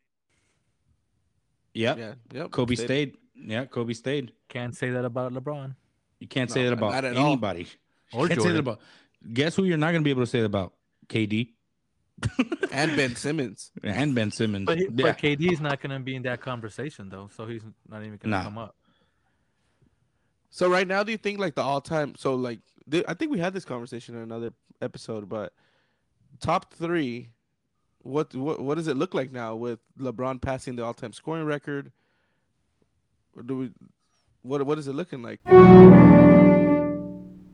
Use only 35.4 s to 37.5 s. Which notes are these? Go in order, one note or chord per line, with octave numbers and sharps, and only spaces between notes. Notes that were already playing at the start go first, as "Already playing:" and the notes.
E2 B2 F#3 A3 F#4
D4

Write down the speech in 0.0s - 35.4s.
yeah. Yeah. Yep. Kobe Stayed- stayed. Yeah, Kobe stayed. can't say that about LeBron. You can't No, say that about not at all. anybody. Or can't say that about. Guess who you're not going to be able to say that about? KD and Ben Simmons. and Ben Simmons. But, he, yeah. but KD's not going to be in that conversation though, so he's not even going to Nah. come up. So right now, do you think like the all-time? So like, th- I think we had this conversation in another episode, but top three, what what what does it look like now with LeBron passing the all-time scoring record? Or do we? What what is it looking like?